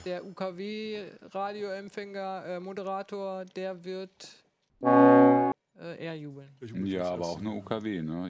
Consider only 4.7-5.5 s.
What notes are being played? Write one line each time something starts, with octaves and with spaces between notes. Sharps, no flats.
B2 C#4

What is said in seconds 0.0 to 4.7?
Der UKW-Radioempfänger, äh, Moderator, der wird